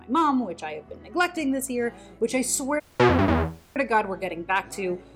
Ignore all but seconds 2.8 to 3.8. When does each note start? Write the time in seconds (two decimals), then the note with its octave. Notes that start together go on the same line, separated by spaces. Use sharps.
3.00 B2
3.09 F2
3.18 G2
3.28 E2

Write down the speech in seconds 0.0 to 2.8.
my mom, which I have been neglecting this year, which I swear